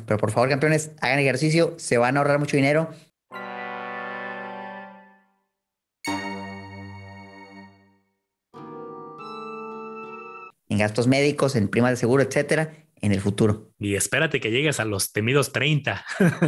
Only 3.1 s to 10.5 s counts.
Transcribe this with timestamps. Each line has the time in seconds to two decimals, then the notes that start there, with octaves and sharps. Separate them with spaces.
3.32 B2 G3 C5 C#5 A5 C6 F6 B6
6.05 G2 A#5 C#7
8.54 A1 D#3 A#3 B3 F#4 G4 A#4
9.18 G#3 A3 A4 E6
9.71 F#4
10.03 F#3 A#4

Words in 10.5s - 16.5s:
en gastos médicos, en primas de seguro, etcétera, en el futuro. Y espérate que llegues a los temidos 30.